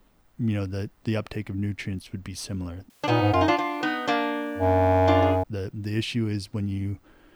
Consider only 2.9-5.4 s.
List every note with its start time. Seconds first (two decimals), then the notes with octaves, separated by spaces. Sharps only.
3.04 D4
3.08 A#2 B3 D#4
3.21 G#2
3.33 F#2 F4
3.41 D#4
3.48 D4 F4
3.58 D4 F4
3.83 B3 D#4
4.07 A#3 D4
4.58 F#2
5.08 D4 F4
5.22 G#4